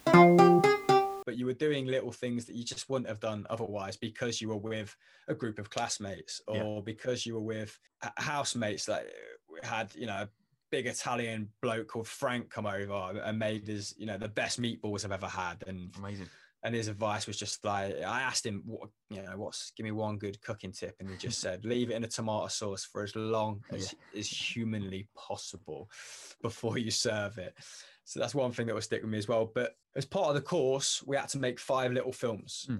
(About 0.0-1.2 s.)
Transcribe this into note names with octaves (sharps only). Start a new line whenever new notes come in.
E4
F3 F4
G4
G#4
G4